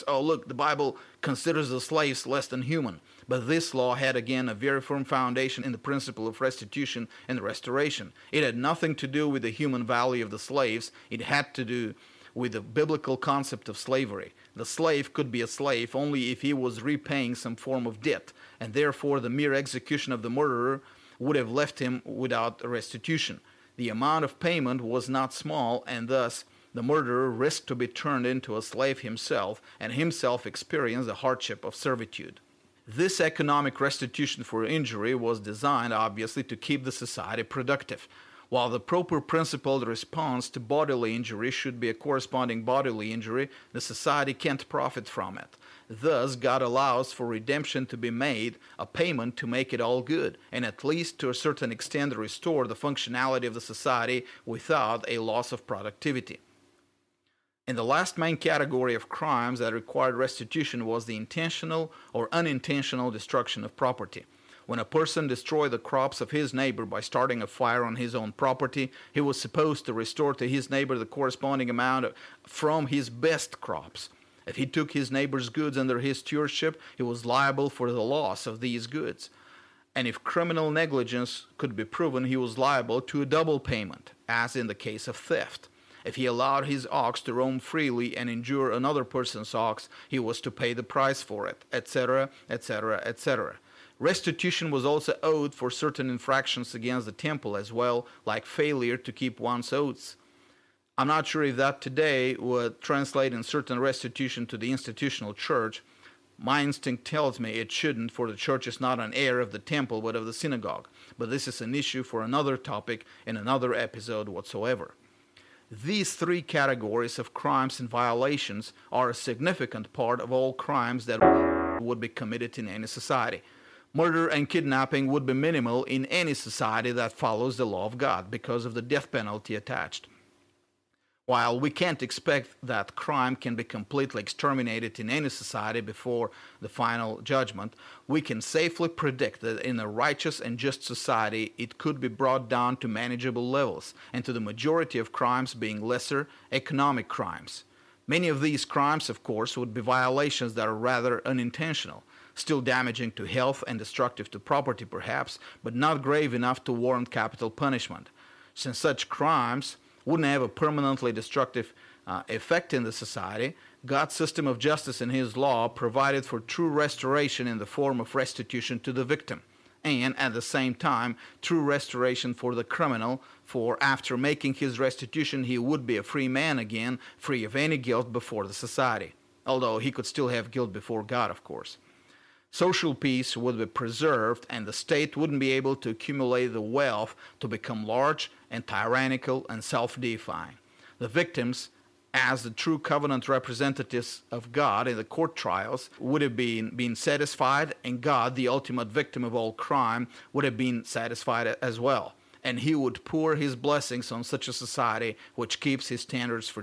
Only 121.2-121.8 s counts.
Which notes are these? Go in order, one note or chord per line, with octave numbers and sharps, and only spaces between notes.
E2 E3 C#4 F#4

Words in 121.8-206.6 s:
would be committed in any society. Murder and kidnapping would be minimal in any society that follows the law of God because of the death penalty attached. While we can't expect that crime can be completely exterminated in any society before the final judgment, we can safely predict that in a righteous and just society it could be brought down to manageable levels and to the majority of crimes being lesser economic crimes. Many of these crimes, of course, would be violations that are rather unintentional still damaging to health and destructive to property perhaps, but not grave enough to warrant capital punishment. Since such crimes wouldn't have a permanently destructive uh, effect in the society, God's system of justice and His law provided for true restoration in the form of restitution to the victim, and at the same time, true restoration for the criminal, for after making his restitution, he would be a free man again, free of any guilt before the society. Although he could still have guilt before God, of course social peace would be preserved and the state wouldn't be able to accumulate the wealth to become large and tyrannical and self deifying. The victims, as the true covenant representatives of God in the court trials, would have been, been satisfied, and God, the ultimate victim of all crime, would have been satisfied as well. And he would pour his blessings on such a society which keeps his standards for